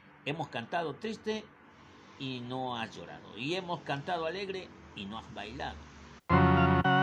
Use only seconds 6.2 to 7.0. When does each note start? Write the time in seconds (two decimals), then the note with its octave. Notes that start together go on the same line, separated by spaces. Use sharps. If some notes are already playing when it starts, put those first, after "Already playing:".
6.30 F2 C#3 F#3 C5
6.57 F5
6.84 C#3 F#3 F#5